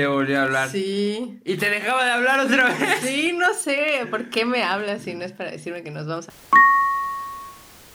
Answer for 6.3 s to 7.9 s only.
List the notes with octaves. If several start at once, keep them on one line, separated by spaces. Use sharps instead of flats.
C#6 A#6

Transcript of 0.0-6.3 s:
te volvió a hablar. Sí. Y te dejaba de hablar otra vez. Sí, no sé por qué me hablas si no es para decirme que nos vamos